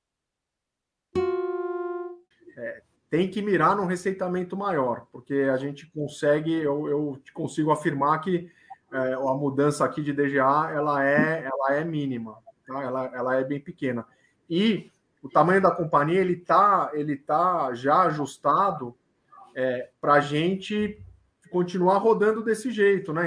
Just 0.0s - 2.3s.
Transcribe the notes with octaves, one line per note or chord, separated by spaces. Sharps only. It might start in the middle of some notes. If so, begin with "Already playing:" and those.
F4 F#4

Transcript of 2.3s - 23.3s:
é, tem que mirar num receitamento maior, porque a gente consegue, eu, eu consigo afirmar que é, a mudança aqui de DGA ela é, ela é mínima, tá? ela, ela é bem pequena. E o tamanho da companhia ele está ele tá já ajustado é, para a gente continuar rodando desse jeito, né?